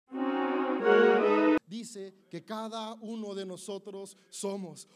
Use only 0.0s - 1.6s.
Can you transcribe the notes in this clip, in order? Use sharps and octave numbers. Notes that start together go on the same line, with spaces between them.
C4 C#4 D#4 F#4
G#3 A#3 F#4 A#4 C#5 F#5
D#4 A4 B4 D#5 E5